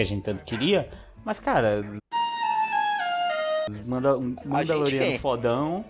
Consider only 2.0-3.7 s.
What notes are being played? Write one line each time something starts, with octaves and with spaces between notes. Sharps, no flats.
A#5
A5
G#5
F5
D#5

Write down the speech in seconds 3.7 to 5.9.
manda, um Mandaloriano fodão.